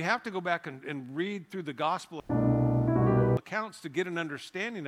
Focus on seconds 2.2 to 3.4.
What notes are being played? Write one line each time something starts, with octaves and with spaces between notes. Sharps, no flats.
C2 B2 A3 D4
E4
C2 B2 G3 F#4
G4
B4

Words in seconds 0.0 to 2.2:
have to go back and, and read through the gospel